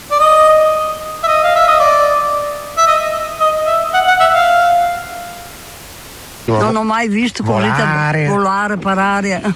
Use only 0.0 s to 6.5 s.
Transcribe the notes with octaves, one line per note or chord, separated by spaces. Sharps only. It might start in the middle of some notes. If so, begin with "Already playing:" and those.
D5
D#5
E5
D#5
F5
E5
D#5
D5
E5
D#5
D#5
E5
F#5
F#5
E5
F5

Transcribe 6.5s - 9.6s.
Non ho mai visto così Volare. volare, parare.